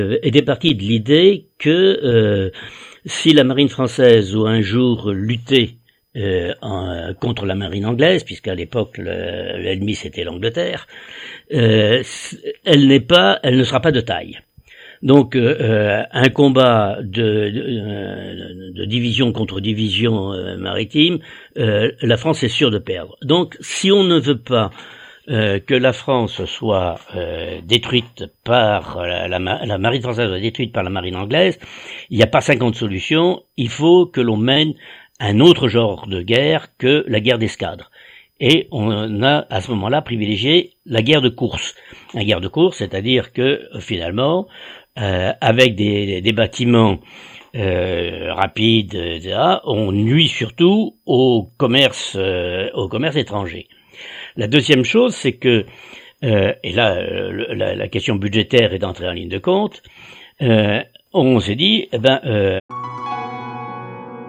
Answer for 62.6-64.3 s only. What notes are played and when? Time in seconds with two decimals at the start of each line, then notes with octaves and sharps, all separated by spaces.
62.69 B2 C#6
62.84 B2 B5
62.98 B2 C#6
63.06 G#5
63.11 A#3 F#5
63.25 B2
63.39 B2
63.53 B2
63.67 F#3
63.80 B2
63.95 B2
64.08 A#3